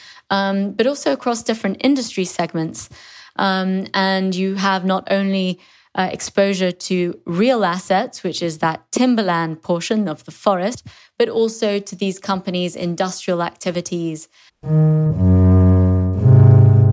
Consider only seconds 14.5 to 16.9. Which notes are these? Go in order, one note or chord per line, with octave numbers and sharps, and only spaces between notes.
D#3
F#2
G#2 C3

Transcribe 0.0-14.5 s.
um, but also across different industry segments. Um, and you have not only uh, exposure to real assets, which is that timberland portion of the forest, but also to these companies' industrial activities,